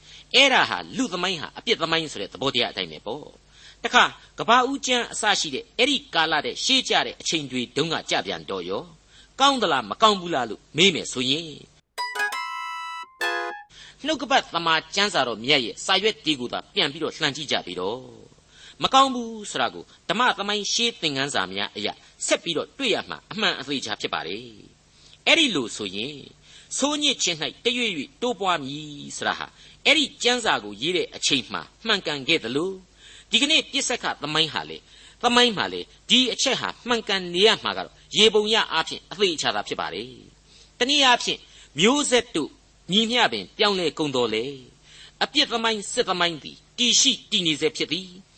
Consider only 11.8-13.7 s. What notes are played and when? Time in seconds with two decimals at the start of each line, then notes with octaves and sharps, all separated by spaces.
11.98 B5
12.15 G#4 F#5 G#5
12.32 B5 C6 E6
13.21 F4 G#4 B4 G#5 A5